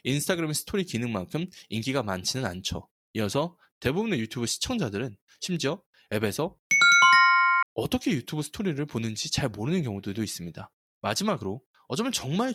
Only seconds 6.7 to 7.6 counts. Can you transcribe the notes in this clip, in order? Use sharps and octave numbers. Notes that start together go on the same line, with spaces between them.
C#7
F6
C#7
C6
A#6